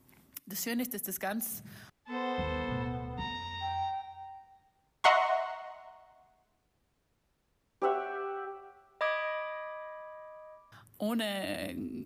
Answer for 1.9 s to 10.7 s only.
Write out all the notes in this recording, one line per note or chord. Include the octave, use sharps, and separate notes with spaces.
B3 A4 C5
G1 D#2
D1 B2
F2 A#5
G5
D#5 E5 F#5 A#5 C6 C#6
G4 C#5 E5 F#5
D#5 B5 D6 D#6 G#6 D7